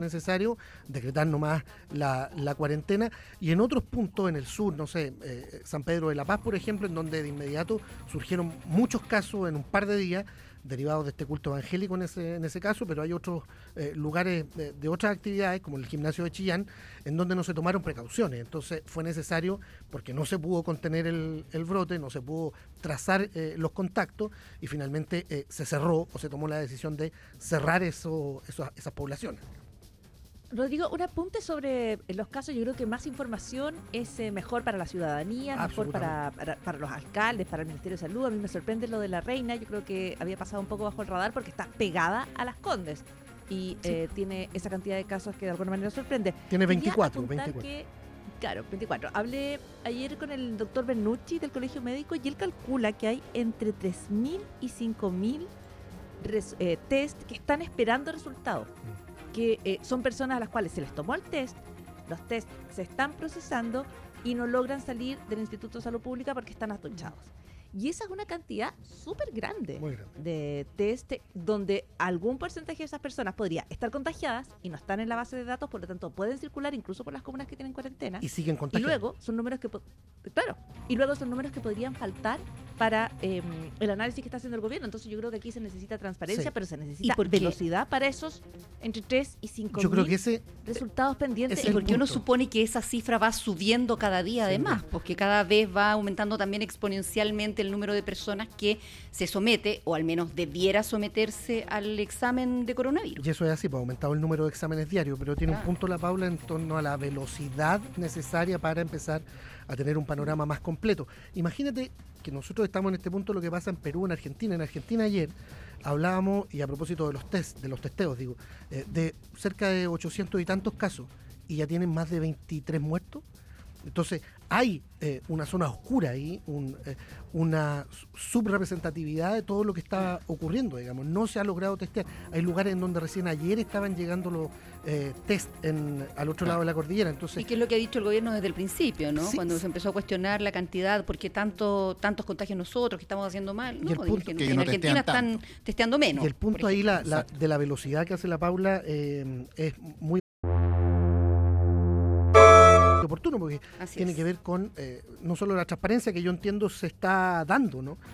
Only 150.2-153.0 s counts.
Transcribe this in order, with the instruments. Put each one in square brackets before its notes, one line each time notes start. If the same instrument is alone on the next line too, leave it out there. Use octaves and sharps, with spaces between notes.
[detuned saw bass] F2
[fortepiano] A4 C#5 C6 [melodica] E5 D6